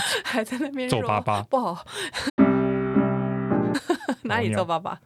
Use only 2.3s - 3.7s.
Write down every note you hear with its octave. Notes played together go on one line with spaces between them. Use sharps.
C2 C3 G3
C2 C3 G3
A#2 F3 G#3 D4 G4